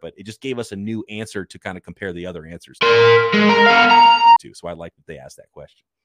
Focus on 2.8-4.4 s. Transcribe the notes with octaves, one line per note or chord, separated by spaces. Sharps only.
A#4 C6
G#3
A#4
B3 F5
A#5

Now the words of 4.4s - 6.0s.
to. So I like that they asked that question.